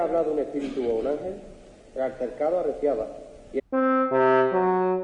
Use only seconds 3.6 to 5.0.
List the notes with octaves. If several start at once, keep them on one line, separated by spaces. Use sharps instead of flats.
C4
C3
F#3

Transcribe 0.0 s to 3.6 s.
ha hablado un espíritu o un ángel? El altercado arreciaba, y